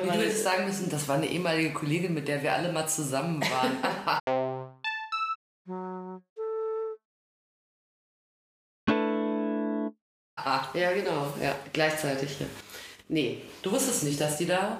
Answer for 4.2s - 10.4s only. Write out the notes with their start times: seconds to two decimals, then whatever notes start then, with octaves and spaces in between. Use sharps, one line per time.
4.27 C3
4.84 A5
5.12 E6
5.66 F#3
6.37 A4
8.88 A3 D4 E4 A4 B4